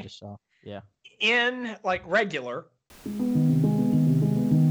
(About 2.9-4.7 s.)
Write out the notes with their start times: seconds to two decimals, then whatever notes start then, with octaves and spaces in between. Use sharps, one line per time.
3.06 G#3
3.19 B3
3.35 D#3
3.49 C3
3.64 G#3
3.78 B3
3.93 D#3
4.06 C3
4.22 G#3
4.36 B3
4.51 D#3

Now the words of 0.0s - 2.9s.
I just saw. Yeah. in like regular,